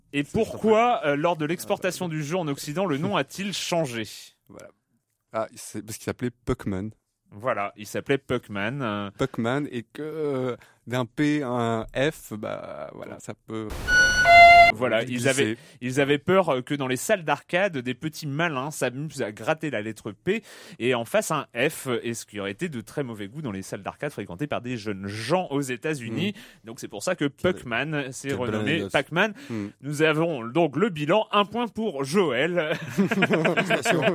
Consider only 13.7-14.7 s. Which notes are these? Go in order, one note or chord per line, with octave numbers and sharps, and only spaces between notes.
F#6
F5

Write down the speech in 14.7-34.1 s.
Voilà, ils avaient, ils avaient peur euh, que dans les salles d'arcade, des petits malins s'amusent à gratter la lettre P et en face un F, et ce qui aurait été de très mauvais goût dans les salles d'arcade fréquentées par des jeunes gens aux États-Unis. Donc c'est pour ça que Puckman s'est renommé. Pac-Man. Mm. Nous avons donc le bilan, un point pour Joël.